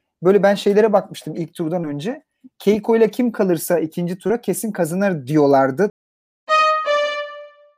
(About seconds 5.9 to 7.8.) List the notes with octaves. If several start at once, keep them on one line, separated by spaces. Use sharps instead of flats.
D#5
D5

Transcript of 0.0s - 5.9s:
böyle ben şeylere bakmıştım ilk turdan önce. Keiko ile kim kalırsa ikinci tura kesin kazanır diyorlardı.